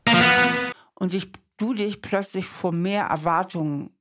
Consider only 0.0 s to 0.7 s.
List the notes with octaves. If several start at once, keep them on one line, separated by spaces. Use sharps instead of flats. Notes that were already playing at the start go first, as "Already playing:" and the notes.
A#3
F3
B3